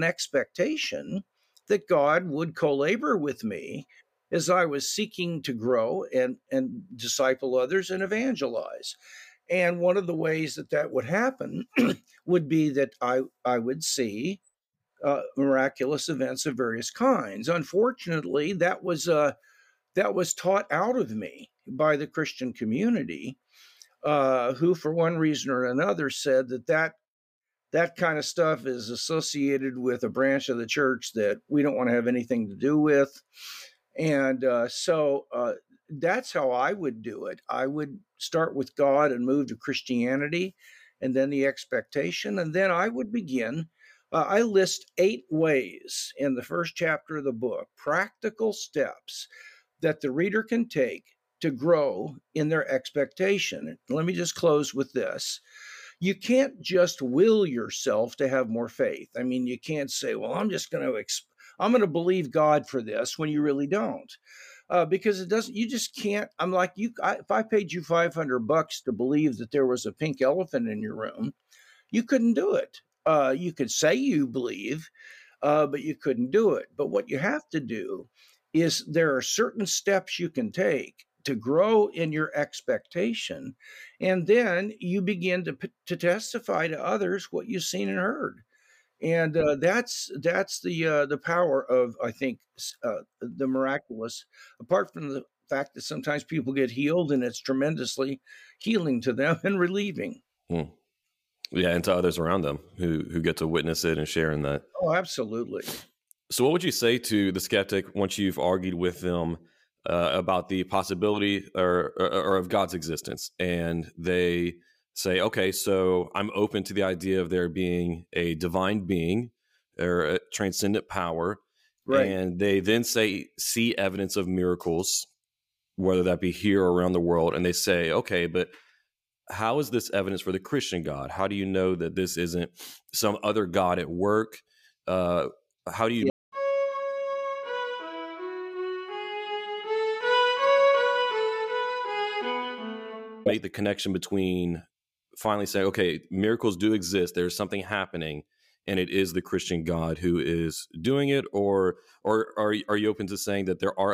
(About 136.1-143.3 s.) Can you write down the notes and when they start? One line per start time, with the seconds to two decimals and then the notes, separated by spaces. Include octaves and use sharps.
136.34 C#5
136.71 C#5
137.46 B4
137.82 E4
138.19 F#4
138.55 F#4
138.92 G#4
139.66 A4
140.03 B4
140.39 C#5
140.77 B4
141.13 A4
141.50 B4
141.87 G#4
142.24 B3
142.61 A3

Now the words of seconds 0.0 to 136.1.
expectation that God would co-labor with me as I was seeking to grow and and disciple others and evangelize. And one of the ways that that would happen would be that I I would see uh, miraculous events of various kinds. Unfortunately, that was uh, that was taught out of me by the Christian community, uh, who, for one reason or another, said that that that kind of stuff is associated with a branch of the church that we don't want to have anything to do with. And uh, so uh, that's how I would do it. I would start with God and move to Christianity and then the expectation. And then I would begin. Uh, I list eight ways in the first chapter of the book, practical steps that the reader can take to grow in their expectation. Let me just close with this. You can't just will yourself to have more faith. I mean, you can't say, "Well, I'm just going to exp- I'm going to believe God for this," when you really don't. Uh, because it doesn't. You just can't. I'm like you. I, if I paid you 500 bucks to believe that there was a pink elephant in your room, you couldn't do it. Uh, you could say you believe, uh, but you couldn't do it. But what you have to do is there are certain steps you can take to grow in your expectation, and then you begin to to testify to others what you've seen and heard. And uh, that's that's the uh, the power of I think uh, the miraculous. Apart from the fact that sometimes people get healed and it's tremendously healing to them and relieving. Hmm. Yeah, and to others around them who who get to witness it and share in that. Oh, absolutely. So, what would you say to the skeptic once you've argued with them uh, about the possibility or, or, or of God's existence, and they say, "Okay, so I'm open to the idea of there being a divine being or a transcendent power," Right. and they then say see evidence of miracles, whether that be here or around the world, and they say, "Okay, but." How is this evidence for the Christian God? How do you know that this isn't some other God at work? Uh, how do you Yeah.